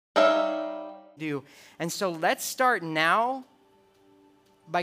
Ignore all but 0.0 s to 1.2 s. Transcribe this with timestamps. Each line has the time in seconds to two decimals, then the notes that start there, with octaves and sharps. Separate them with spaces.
0.16 G3 D#4 C#5 E5 F5